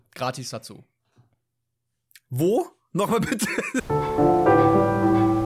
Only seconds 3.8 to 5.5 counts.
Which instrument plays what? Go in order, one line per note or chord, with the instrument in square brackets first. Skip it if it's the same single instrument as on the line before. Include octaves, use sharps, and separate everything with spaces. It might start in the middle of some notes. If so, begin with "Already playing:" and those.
[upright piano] D2 A4
D3 F3 A4
A2 G4 B4
G3
A2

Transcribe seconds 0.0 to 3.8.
Gratis dazu. Wo? Nochmal bitte.